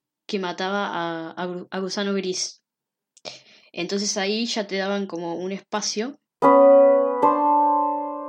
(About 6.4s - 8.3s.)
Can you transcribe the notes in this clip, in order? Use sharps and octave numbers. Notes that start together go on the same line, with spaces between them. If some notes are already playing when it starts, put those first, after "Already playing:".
B3 C#4 B4
D4 C5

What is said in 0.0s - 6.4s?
que mataba a, Gusano Gris. Entonces ahí ya te daban como un espacio